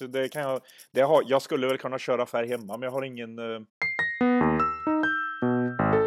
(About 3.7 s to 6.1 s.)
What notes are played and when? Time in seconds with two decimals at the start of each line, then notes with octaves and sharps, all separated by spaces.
3.82 C7
3.99 A#6
4.21 B3
4.41 D#2
4.60 E6
4.87 D#4
5.03 G6
5.42 B2
5.79 G#1
5.93 A4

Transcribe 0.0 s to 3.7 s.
Det kan jag, det har, jag skulle väl kunna köra färg hemma men jag har ingen